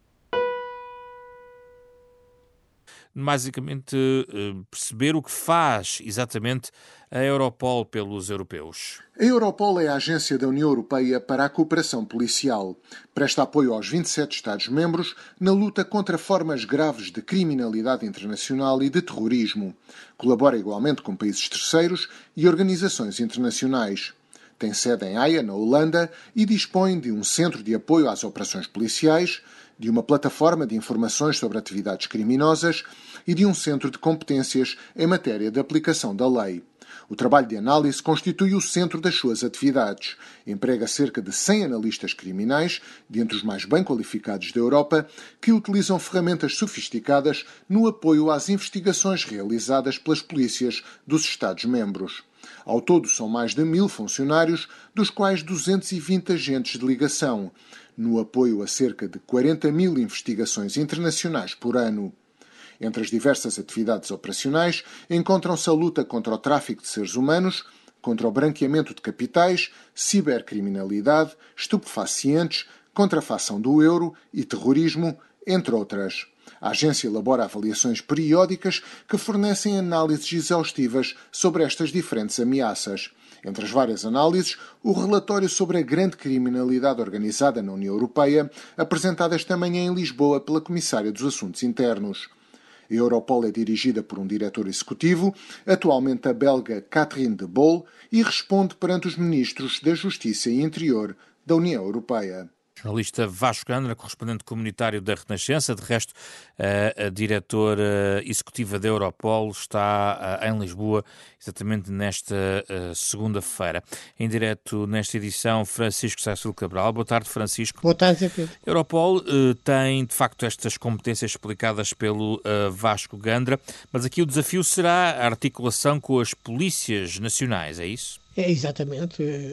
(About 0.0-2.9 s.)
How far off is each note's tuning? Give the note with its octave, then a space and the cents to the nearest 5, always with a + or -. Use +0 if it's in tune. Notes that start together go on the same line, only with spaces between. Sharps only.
B4 -10